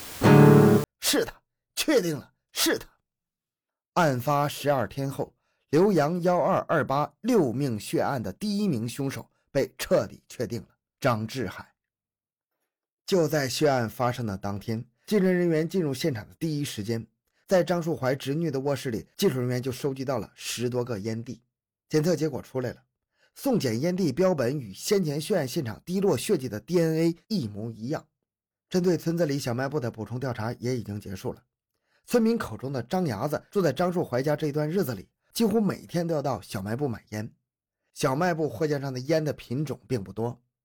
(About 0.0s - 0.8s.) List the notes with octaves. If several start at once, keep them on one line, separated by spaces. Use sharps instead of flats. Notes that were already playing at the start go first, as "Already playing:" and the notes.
A2 D3 F#3 G#3